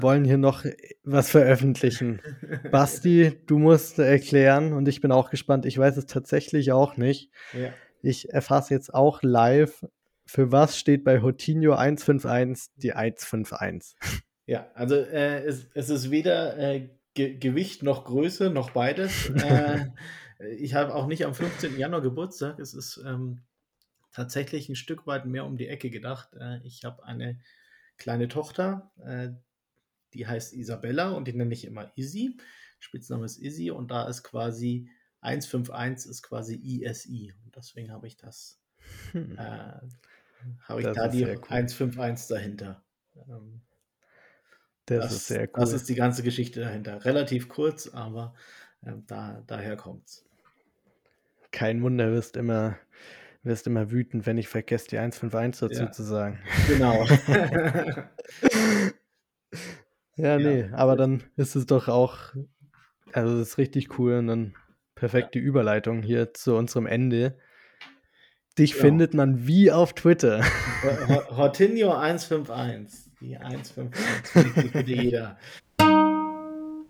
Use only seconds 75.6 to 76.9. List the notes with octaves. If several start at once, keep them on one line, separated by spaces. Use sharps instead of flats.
D#4